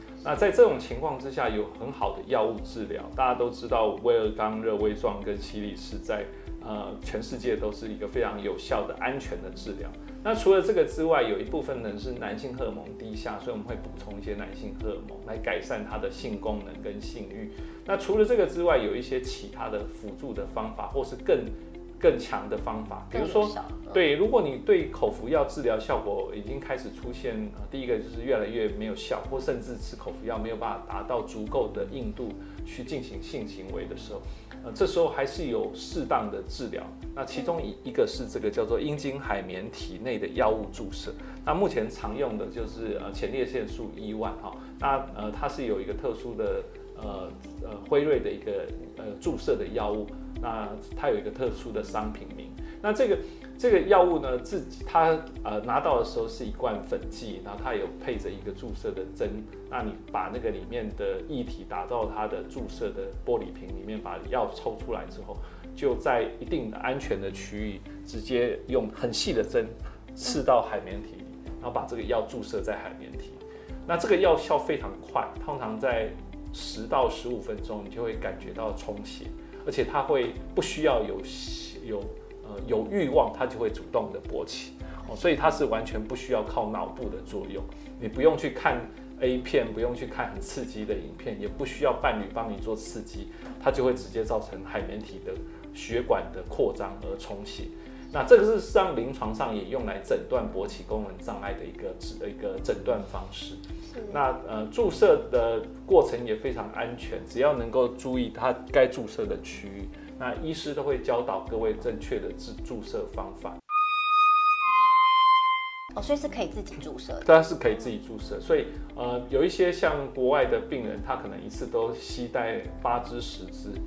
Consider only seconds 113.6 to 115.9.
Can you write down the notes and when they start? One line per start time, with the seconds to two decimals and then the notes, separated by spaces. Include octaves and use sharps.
113.72 D#6
114.64 C6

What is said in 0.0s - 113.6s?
那在这种情况之下，有很好的药物治疗，大家都知道威尔刚、热威壮跟西力是在。呃，全世界都是一个非常有效的、安全的治疗。那除了这个之外，有一部分人是男性荷尔蒙低下，所以我们会补充一些男性荷尔蒙来改善他的性功能跟性欲。那除了这个之外，有一些其他的辅助的方法，或是更。更强的方法，比如说，对，如果你对口服药治疗效果已经开始出现，呃，第一个就是越来越没有效，或甚至吃口服药没有办法达到足够的硬度去进行性行为的时候，呃，这时候还是有适当的治疗。那其中一一个是这个叫做阴茎海绵体内的药物注射。那目前常用的就是呃前列腺素一万哈，那呃它是有一个特殊的呃呃辉瑞的一个呃注射的药物。那它有一个特殊的商品名，那这个这个药物呢，自己它呃拿到的时候是一罐粉剂，然后它有配着一个注射的针，那你把那个里面的液体打到它的注射的玻璃瓶里面，把药抽出来之后，就在一定的安全的区域，直接用很细的针刺到海绵体里，然后把这个药注射在海绵体，那这个药效非常快，通常在十到十五分钟，你就会感觉到充血。而且它会不需要有有呃有欲望，它就会主动的勃起哦，所以它是完全不需要靠脑部的作用，你不用去看 A 片，不用去看很刺激的影片，也不需要伴侣帮你做刺激，它就会直接造成海绵体的血管的扩张而充血。那这个是上临床上也用来诊断勃起功能障碍的一个诊一个诊断方式。那呃注射的过程也非常安全，只要能够注意它该注射的区域，那医师都会教导各位正确的注注射方法。